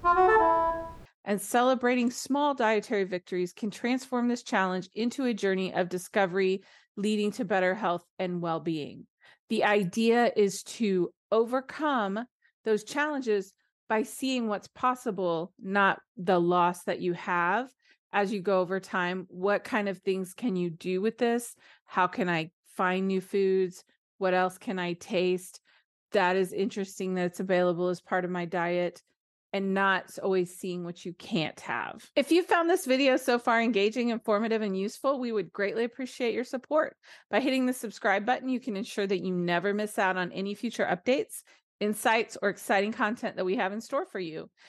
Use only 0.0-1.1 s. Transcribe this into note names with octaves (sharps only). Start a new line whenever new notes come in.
F4
F#4
A4
E4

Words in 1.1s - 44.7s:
and celebrating small dietary victories can transform this challenge into a journey of discovery leading to better health and well being. The idea is to overcome those challenges by seeing what's possible, not the loss that you have as you go over time. What kind of things can you do with this? How can I find new foods? What else can I taste? That is interesting that it's available as part of my diet. And not always seeing what you can't have. If you found this video so far engaging, informative, and useful, we would greatly appreciate your support. By hitting the subscribe button, you can ensure that you never miss out on any future updates, insights, or exciting content that we have in store for you.